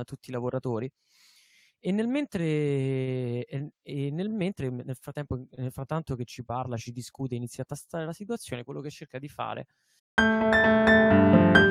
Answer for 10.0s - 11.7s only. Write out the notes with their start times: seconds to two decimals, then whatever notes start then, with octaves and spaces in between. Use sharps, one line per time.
10.18 A3 G6
10.41 A3
10.53 A6
10.64 A3
10.87 A3 A6
11.10 G2
11.33 F3
11.55 G3 G6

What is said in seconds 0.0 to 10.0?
tutti i lavoratori. E nel mentre, e, nel, mentre nel, nel frattanto che ci parla, ci discute, inizia a tastare la situazione, quello che cerca di fare